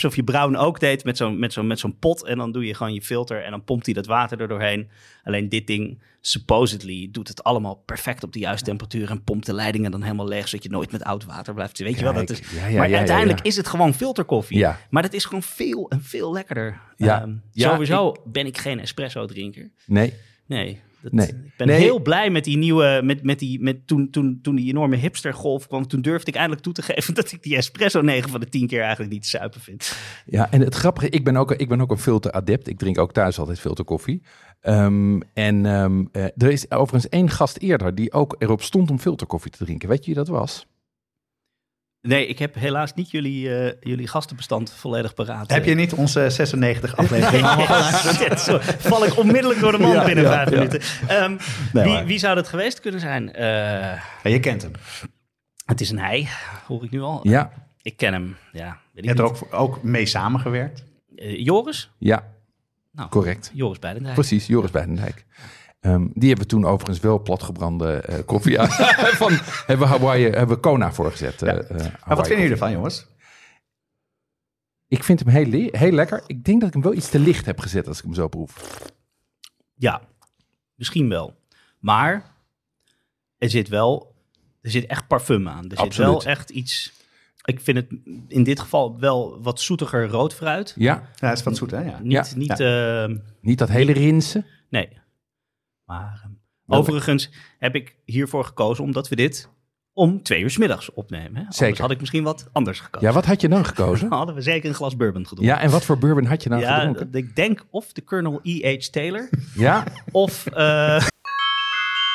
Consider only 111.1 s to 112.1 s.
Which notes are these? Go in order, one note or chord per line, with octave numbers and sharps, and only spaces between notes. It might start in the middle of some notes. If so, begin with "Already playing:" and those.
C#6 G#6
C#6 E6 C#7 G7
E7
D#6 F#6 C7
F7 G7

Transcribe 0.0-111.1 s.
of je brown ook deed met zo'n met zo'n met zo'n pot. En dan doe je gewoon je filter en dan pompt hij dat water er doorheen. Alleen dit ding, supposedly, doet het allemaal perfect op de juiste temperatuur. En pompt de leidingen dan helemaal leeg, zodat je nooit met oud water blijft. Weet Kijk, je wel, dat is, ja, ja, maar uiteindelijk is het gewoon filterkoffie. Maar dat is gewoon veel en veel lekkerder. Ja. Um, sowieso ik... ben ik geen espresso drinker. Nee. Nee, dat, nee. Ik ben heel blij met die nieuwe, met, met die, met toen, toen, toen die enorme hipstergolf kwam. Toen durfde ik eindelijk toe te geven dat ik die espresso 9 van de 10 keer eigenlijk niet zuipen vind. Ja, en het grappige, ik ben ook, ik ben ook een filteradept. Ik drink ook thuis altijd filterkoffie. Um, en um, uh, er is overigens één gast eerder die ook erop stond om filterkoffie te drinken. Weet je wie dat was? Nee, ik heb helaas niet jullie, eh, jullie gastenbestand volledig paraat. Heb je niet onze 96 aflevering? Zo, val ik onmiddellijk door de man Ja, binnen ja, vijf ja. minuten. Ehm, Nee, wie, wie zou dat geweest kunnen zijn? Eh, Ja, je kent hem. het is een hij, hoor ik nu al. Ja, Ik ken hem, ja. Weet Je ik hebt er ook, ook mee samengewerkt. Eh, Joris? ja, Nou, correct. Joris Beidendijk. Precies, Joris Beidendijk. Ehm, die hebben we toen overigens wel platgebrande eh koffie aan. van, hebben we Hawaii, hebben we Kona voorgezet. eh, Ja. eh, Maar Hawaii wat vinden jullie ervan, jongens? Ik vind hem heel, heel lekker. Ik denk dat ik hem wel iets te licht heb gezet als ik hem zo proef. Ja, misschien wel. Maar er zit wel, er zit echt parfum aan. Er zit wel echt iets, ik vind het in dit geval wel wat zoetiger rood fruit. Ja, Ja, het is wat zoet, hè? Ja. Niet, Ja. niet ehm, niet dat hele rinsen. nee. Maar ehm, overigens heb ik hiervoor gekozen omdat we dit om twee uur 's middags opnemen. Hè? Anders Zeker. had ik misschien wat anders gekozen. Ja, wat had je dan gekozen? Dan hadden we zeker een glas bourbon gedronken. Ja, en wat voor bourbon had je nou Ja, gedronken? ik denk of de Colonel E.H. Taylor Ja, Of, eh